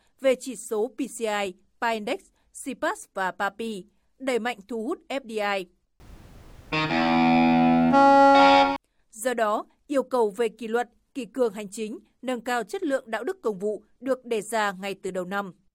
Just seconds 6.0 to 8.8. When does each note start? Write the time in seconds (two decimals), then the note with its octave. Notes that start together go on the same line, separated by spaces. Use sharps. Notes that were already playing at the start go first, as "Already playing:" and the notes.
6.73 D#3
6.90 E2
7.92 C#4
8.35 F#4 A#4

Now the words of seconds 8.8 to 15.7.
Do đó, yêu cầu về kỷ luật, kỷ cương hành chính, nâng cao chất lượng đạo đức công vụ được đề ra ngay từ đầu năm.